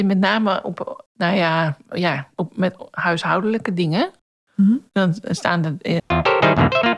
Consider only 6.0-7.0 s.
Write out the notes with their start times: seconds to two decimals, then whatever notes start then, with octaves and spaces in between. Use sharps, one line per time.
6.10 E2 F4
6.25 G4 A4 A#4 C5 C#5
6.42 D#3 G3 D#4 E4 G#4 C5
6.57 E2 G#2 B2 D3 A#3
6.72 C5 E5
6.83 A#3 F4